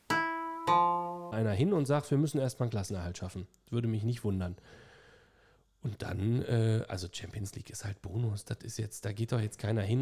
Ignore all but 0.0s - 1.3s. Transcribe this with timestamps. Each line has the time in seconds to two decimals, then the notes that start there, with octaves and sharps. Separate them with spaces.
0.10 E4
0.67 F3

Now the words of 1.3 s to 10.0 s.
einer hin und sagt, wir müssen erstmal einen Klassenerhalt schaffen. Würde mich nicht wundern. Und dann, äh, also Champions League ist halt Bonus. Das ist jetzt, da geht doch jetzt keiner hin